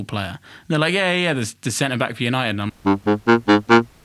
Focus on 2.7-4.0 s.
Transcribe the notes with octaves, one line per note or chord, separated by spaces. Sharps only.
G2
G#2
A#2
G#2
A#2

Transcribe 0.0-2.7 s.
player?" And they're like, "Yeah, yeah, yeah, the, the centre back for United." And I'm